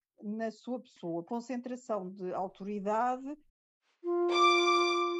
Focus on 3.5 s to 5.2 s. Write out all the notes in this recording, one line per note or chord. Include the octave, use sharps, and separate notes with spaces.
F4
D6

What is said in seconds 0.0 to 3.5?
na sua pessoa, concentração de autoridade